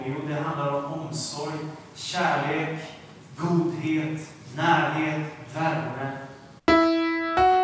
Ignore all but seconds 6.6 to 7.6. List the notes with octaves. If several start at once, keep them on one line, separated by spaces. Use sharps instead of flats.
E4
F#4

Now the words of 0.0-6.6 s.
Jo, det handlar om omsorg, kärlek, godhet, närhet, värme.